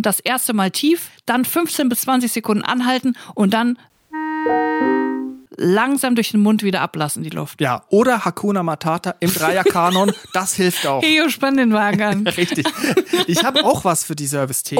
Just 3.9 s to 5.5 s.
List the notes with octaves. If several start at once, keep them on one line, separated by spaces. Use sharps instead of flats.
D#4
A#4 F#5
C4 G4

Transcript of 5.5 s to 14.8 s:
langsam durch den Mund wieder ablassen, die Luft. Ja, oder Hakuna Matata im Dreierkanon, das hilft auch. Heyo, spann den Wagen an. Richtig. Ich habe auch was für die Servicetheke.